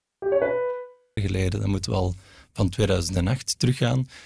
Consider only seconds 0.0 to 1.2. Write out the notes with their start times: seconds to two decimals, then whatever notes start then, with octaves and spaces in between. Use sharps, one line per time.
0.22 G4
0.32 C#5
0.42 B4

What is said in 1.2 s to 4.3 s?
geleden. Dat moet wel van 2008 teruggaan.